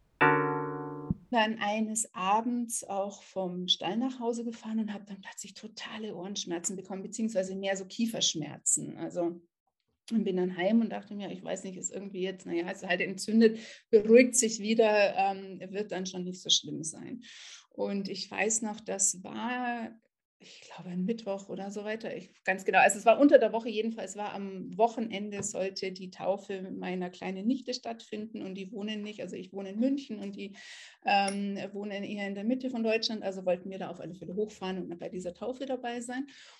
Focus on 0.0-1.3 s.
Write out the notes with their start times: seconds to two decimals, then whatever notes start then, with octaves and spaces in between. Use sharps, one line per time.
0.21 D3 C#4 F#4 A#4 A5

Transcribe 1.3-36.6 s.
dann eines Abends auch vom Stall nach Hause gefahren und habe dann plötzlich totale Ohrenschmerzen bekommen, beziehungsweise mehr so Kieferschmerzen. Also und bin dann heim und dachte mir, ich weiß nicht, ist irgendwie jetzt, naja, ist halt entzündet, beruhigt sich wieder, ähm, wird dann schon nicht so schlimm sein. Und ich weiß noch, das war ich glaube, ein Mittwoch oder so weiter. Ich, ganz genau. Also es war unter der Woche jedenfalls, war am Wochenende sollte die Taufe meiner kleinen Nichte stattfinden und die wohnen nicht. Also ich wohne in München und die ähm, wohnen eher in der Mitte von Deutschland. Also wollten wir da auf alle Fälle hochfahren und bei dieser Taufe dabei sein.